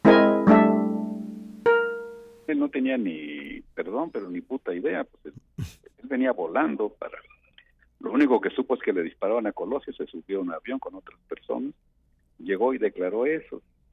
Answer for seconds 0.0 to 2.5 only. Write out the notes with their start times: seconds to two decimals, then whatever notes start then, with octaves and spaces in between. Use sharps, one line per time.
0.05 G#3 C4 E4 A#4 D#5 G#5
0.47 G3 A3 D4 A4 E5
1.66 A#4